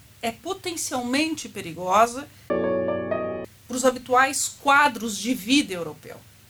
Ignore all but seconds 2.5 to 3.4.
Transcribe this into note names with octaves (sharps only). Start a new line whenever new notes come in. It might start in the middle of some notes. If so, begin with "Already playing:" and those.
Already playing: F#3 B3 E4 A4 C#5 D5
C#5
D5
D#5